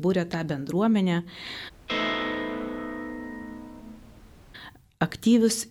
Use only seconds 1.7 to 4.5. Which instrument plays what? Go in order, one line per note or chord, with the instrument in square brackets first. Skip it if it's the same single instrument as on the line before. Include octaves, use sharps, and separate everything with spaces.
[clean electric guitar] A3 B3 D#4 C5 E5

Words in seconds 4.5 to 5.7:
aktyvius